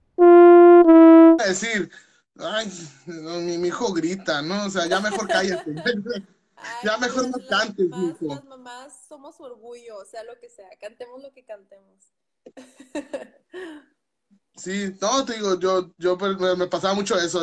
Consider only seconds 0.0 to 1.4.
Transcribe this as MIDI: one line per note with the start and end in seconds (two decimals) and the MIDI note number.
0.20 0.81 65
0.85 1.32 64